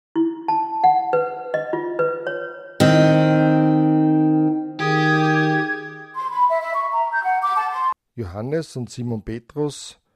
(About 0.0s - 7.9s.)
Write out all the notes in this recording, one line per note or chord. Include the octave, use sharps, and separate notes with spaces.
E4
A5
F#5
B4
D#5
F4
B4
C#5
D#3 C4
D#3 G4 G#4 D#6 G#6
C6
B5
E5
E5
C#6
A#5
G6
F#5
D6
A5
C6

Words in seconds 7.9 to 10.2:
Johannes und Simon Petrus